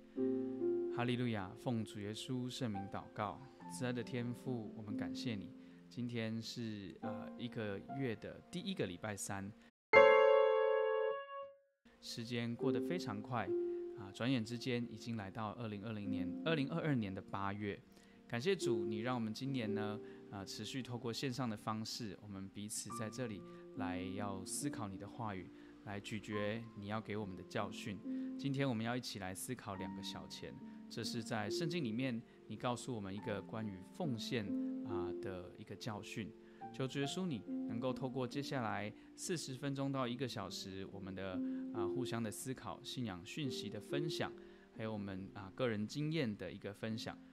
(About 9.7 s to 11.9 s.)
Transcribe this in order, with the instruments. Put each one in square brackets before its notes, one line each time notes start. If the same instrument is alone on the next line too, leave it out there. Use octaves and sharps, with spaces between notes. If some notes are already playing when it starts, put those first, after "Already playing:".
[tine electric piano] A4 C5 [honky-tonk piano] C#5 C7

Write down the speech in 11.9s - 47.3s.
时间过得非常快啊，转眼之间已经来到二零二零年二零二二年的八月。感谢主，你让我们今年呢啊持续透过线上的方式，我们彼此在这里来要思考你的话语，来咀嚼你要给我们的教训。今天我们要一起来思考两个小钱，这是在圣经里面你告诉我们一个关于奉献啊的一个教训。求主耶稣，你能够透过接下来四十分钟到一个小时，我们的啊、呃、互相的思考、信仰讯息的分享，还有我们啊、呃、个人经验的一个分享，